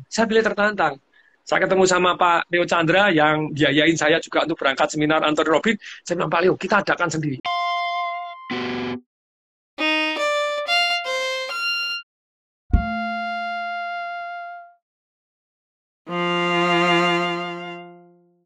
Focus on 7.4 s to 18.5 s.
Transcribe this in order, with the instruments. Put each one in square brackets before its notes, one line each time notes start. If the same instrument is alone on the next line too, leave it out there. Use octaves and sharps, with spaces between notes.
[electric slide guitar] F5 [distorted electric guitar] C6
[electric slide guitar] B3 F#4 G4
[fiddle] D#4
D5
F5
C5
F6
[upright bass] A3 [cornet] F5
[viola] F3 F5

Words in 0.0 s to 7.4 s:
Saya pilih tertantang saya ketemu sama Pak Neo Chandra yang biayain saya juga untuk berangkat seminar Anthony Robin. Saya bilang, Pak Leo, kita adakan sendiri.